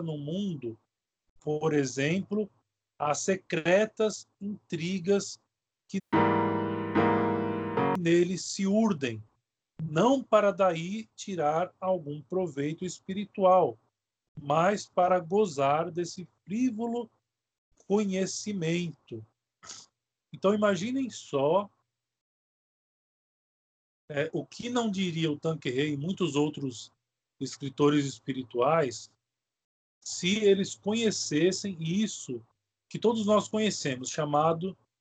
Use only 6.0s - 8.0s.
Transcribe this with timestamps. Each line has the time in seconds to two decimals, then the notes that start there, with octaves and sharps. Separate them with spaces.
6.13 G#2 E3 G3 A#3
6.95 G#2 E3 G3 A#3
7.77 C#3 F#3 A#3